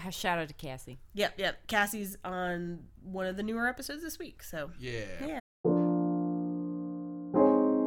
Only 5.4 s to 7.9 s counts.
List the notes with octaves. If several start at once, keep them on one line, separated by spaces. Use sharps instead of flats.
F3 A#3 D4
G#3 C4 D#4 G#4 C#5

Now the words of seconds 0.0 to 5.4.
Shout out to Cassie. yep, yep. Cassie's on one of the newer episodes this week. So Yeah, Yeah.